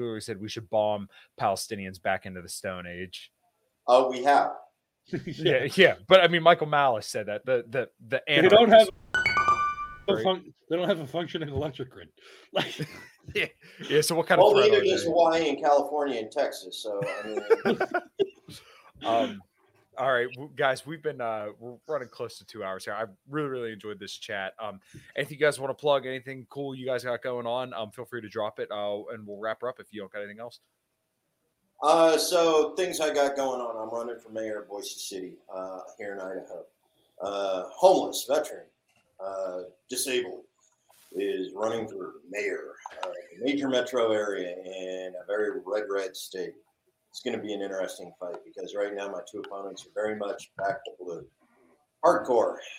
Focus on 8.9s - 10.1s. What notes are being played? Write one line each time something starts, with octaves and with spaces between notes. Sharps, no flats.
F#6
C#7
D6
D6